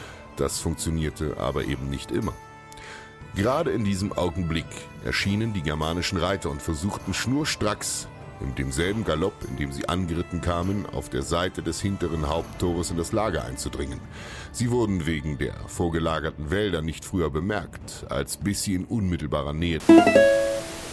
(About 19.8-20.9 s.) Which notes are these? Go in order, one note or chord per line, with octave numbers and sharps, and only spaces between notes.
E4
F5
E5
C#5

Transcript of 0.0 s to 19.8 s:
Das funktionierte aber eben nicht immer. Gerade in diesem Augenblick erschienen die germanischen Reiter und versuchten schnurstracks in demselben Galopp, in dem sie angeritten kamen, auf der Seite des hinteren Haupttores in das Lager einzudringen. Sie wurden wegen der vorgelagerten Wälder nicht früher bemerkt, als bis sie in unmittelbarer Nähe